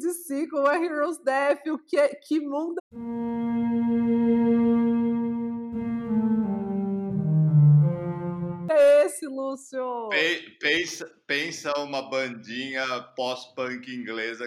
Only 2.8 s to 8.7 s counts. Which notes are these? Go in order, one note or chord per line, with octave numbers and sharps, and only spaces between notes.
A#3
A#3
A3
G3
D#3
D3
F3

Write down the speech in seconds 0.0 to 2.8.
de Si com a Heroes Death. O que, é, que mundo